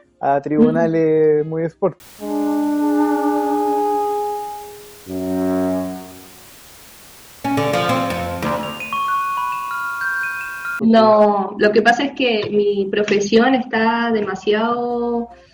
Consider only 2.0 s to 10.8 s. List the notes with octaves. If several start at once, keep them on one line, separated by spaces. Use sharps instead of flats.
G#3 D4
G#4
F#2
C#4
D3
F3
C4
F2
D2
F7
D#7
C#6
F#6
B5
E7
F6
G6
D#7
E7
F6